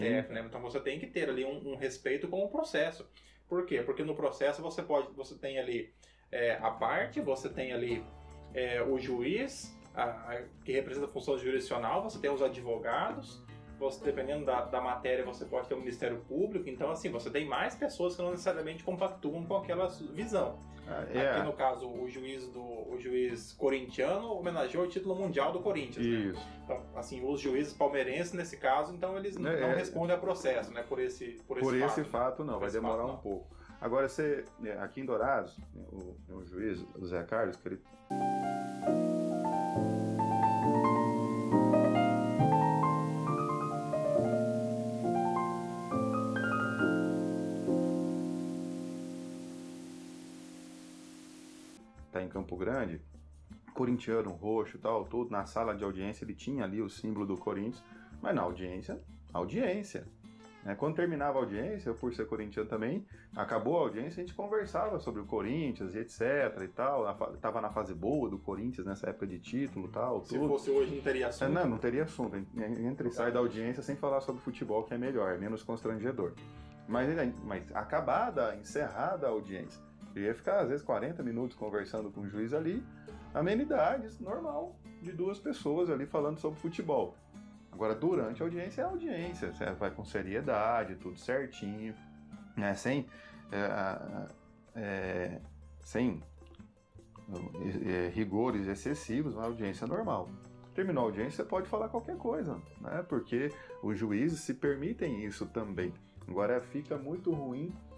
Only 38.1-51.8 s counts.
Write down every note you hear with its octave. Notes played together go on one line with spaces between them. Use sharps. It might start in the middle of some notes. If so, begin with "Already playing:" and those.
Already playing: C3 G3 D4 F4 G5
G5
F5
F5
F3 A#3 D#4 D#5
F5
A5
G5
A2 F3 C4 D#4
A5
G5
A5
A#2 A3 D4 A5
A#5
C6
A#5
A#2 G3 C4 D#4 A#5
D#5
D#5
F5
D#3 A3 C4 G5
A5
A#5
C6
D3 A3 D4 F4 D6
D#6
C6
D#6
F5
D#5
D5
A#2 A3 C4 F4 D#5
F5
D#5
F3 A#3 F4 F5
G5
A5
C6
A2 A3 C4 D6
D#6
G6
F6
D#6
F6
F3 A3 C4 D#4 F6
F3 C4 D#4